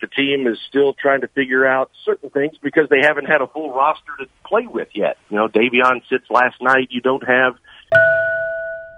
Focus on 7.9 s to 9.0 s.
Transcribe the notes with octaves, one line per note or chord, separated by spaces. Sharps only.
E5 F#6